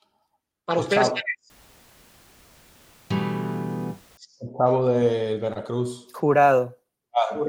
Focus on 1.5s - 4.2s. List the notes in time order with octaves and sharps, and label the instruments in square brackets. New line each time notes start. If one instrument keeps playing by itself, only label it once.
[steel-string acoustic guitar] B2 D3 E3 G3 A3 B3